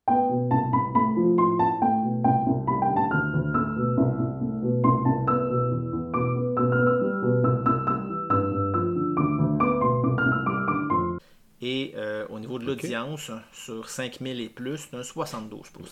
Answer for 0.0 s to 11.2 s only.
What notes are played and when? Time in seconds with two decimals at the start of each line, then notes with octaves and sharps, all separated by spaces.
0.08 B3 G5
0.29 B2
0.51 C2 A5
0.73 C2 B5
0.95 A3 B5
1.16 F3
1.38 A2 C6
1.59 A2 A5
1.81 A3 G5
2.02 B2
2.24 C2 G5
2.46 C2
2.67 G3 B5
2.82 G5
2.90 D3
2.96 A5
3.11 D2 F6
3.33 D2
3.54 A3 E6
3.76 B2
3.97 C2
4.19 C2
4.41 A3
4.62 B2
4.84 C2 C6
5.05 C2 A5
5.27 B3 E6
5.49 B2
5.71 E2
5.92 E2
6.14 B2 D6
6.35 B3
6.57 B2 E6
6.72 F6
6.79 B3
6.87 E6
7.01 G3
7.22 B2
7.43 C2 E6
7.66 C2 E6
7.87 G3 E6
8.09 E3
8.30 G2 E6
8.51 G2
8.74 F3 E6
8.95 D3
9.17 D2 D6
9.38 D2
9.60 B3 D6
9.81 B2 C6
10.03 C2 D6
10.18 F6
10.26 C2
10.32 E6
10.46 G3 D6
10.68 D3 D6
10.90 F2 C6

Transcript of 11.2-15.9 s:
Et euh, au niveau de l'audience, sur 5000 et plus, un 72%.